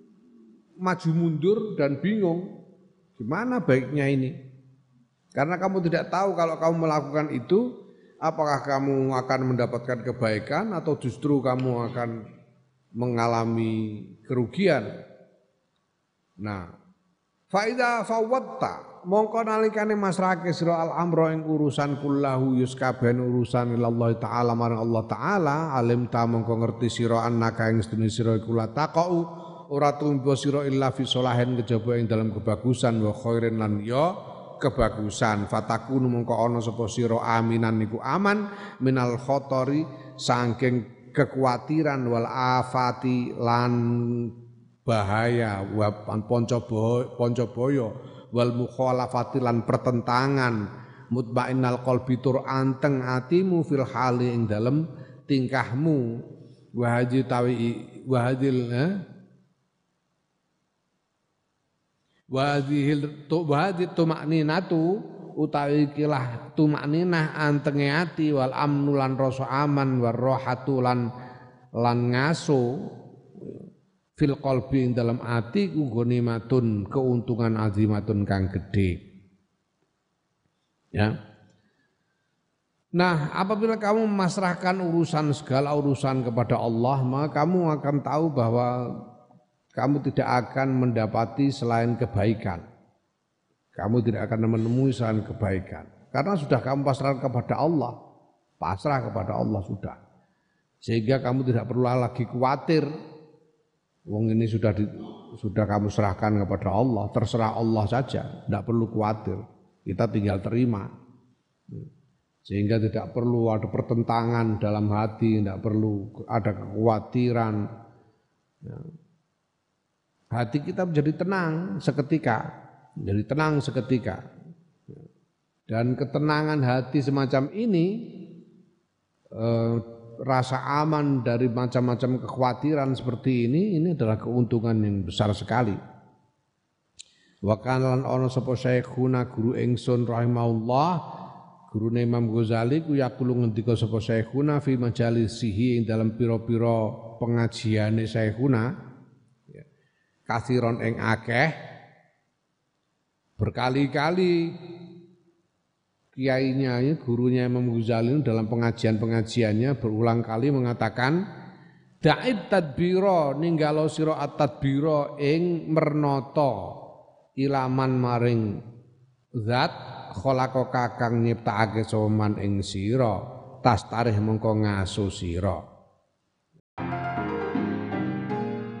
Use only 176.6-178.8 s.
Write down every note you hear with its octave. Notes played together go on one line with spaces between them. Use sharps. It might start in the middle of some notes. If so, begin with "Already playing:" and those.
F2 C3 F3 G5
F5
F5
F2 D#3 G#3 F5
A#4
G4
G#2 F3 G#3
C3 D#3 G3 G4
A#2 G#3 G#4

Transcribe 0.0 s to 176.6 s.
maju mundur dan bingung gimana baiknya ini. Karena kamu tidak tahu kalau kamu melakukan itu apakah kamu akan mendapatkan kebaikan atau justru kamu akan mengalami kerugian. Nah, faida fawwatta mongko nalikane masrake sira al amro ing urusan kullahu yuskaben urusan ilallah taala marang Allah taala alim ta mongko ngerti sira annaka ing sedune sira iku la taqau ora tumbo sira illa fi solahen kejaba ing dalam kebagusan wa khairin lan ya kebagusan. Fatakunu mongko ana sapa sira aminan niku aman minal khotori saking kekhawatiran wal afati lan bahaya wa ponco boyo wal mukhalafati lan pertentangan. Mutmainnal qalbi tur anteng atimu fil hali ing dalem tingkahmu. Wa haji tawi wa hadil eh? Wa hadhil tu wa tumakninatu utawi kilah tumakninah antenge ati wal amnu lan rasa aman war rohatu lan lan ngaso fil qalbi ing dalam ati ku matun keuntungan azimatun kang gede. Ya. Nah, apabila kamu memasrahkan urusan segala urusan kepada Allah, maka kamu akan tahu bahwa kamu tidak akan mendapati selain kebaikan. Kamu tidak akan menemui selain kebaikan. Karena sudah kamu pasrahkan kepada Allah. Pasrah kepada Allah sudah. Sehingga kamu tidak perlu lagi khawatir Wong ini sudah di, sudah kamu serahkan kepada Allah, terserah Allah saja, tidak perlu khawatir. Kita tinggal terima. Sehingga tidak perlu ada pertentangan dalam hati, tidak perlu ada kekhawatiran. Ya. Hati kita menjadi tenang seketika, menjadi tenang seketika. Dan ketenangan hati semacam ini eh, rasa aman dari macam-macam kekhawatiran seperti ini ini adalah keuntungan yang besar sekali. Wa kana lan ana sapa syekhuna guru ingsun rahimahullah guru Imam Ghazali ku yaqulu ngendika sapa syekhuna fi majalisihi ing dalam pira-pira pengajiane syekhuna. Kasiron ing akeh berkali-kali kiainya, gurunya Imam Ghazali dalam pengajian-pengajiannya berulang kali mengatakan Da'ib tadbiro ninggalo siro at-tadbiro ing mernoto ilaman maring zat kholako kakang nyiptakake soman ing siro tas tarih mengko ngaso siro